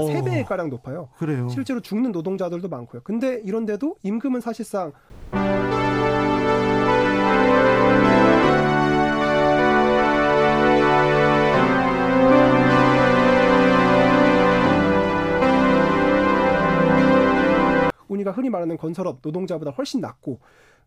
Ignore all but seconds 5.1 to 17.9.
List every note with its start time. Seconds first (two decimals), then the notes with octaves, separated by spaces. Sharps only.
5.32 B2 G3 D4
5.71 A4
6.49 A4
6.88 B4
7.26 C4 C5
7.65 C4 C5
8.04 E4 E5
8.42 D3 A3 D4 F#4 F#5
8.81 F#4 F#5
9.20 D4 D5
9.59 B4
9.98 A4
10.37 A4
10.76 B4
11.53 C3 F#3 B3 C4 C5
12.31 D4 D5
12.69 B4
13.86 C4 C5
14.25 B4
14.64 F#2 E3 G3 D4 B4
15.03 B4
15.41 C4 C5
16.96 C4 C5
17.36 B4